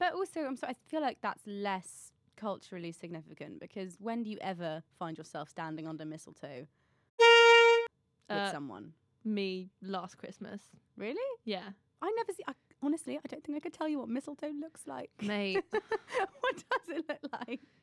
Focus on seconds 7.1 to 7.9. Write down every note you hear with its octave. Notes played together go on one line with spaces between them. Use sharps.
A#4